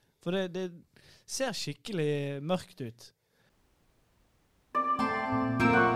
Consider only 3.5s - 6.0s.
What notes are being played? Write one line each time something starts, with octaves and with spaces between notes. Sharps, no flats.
C4 D5
A3 C4 G5 A5 C6
A#2
A3 A#3 C4 F4 A#4 E6
F#3 F#5 C#6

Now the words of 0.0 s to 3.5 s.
For det, det ser skikkelig mørkt ut.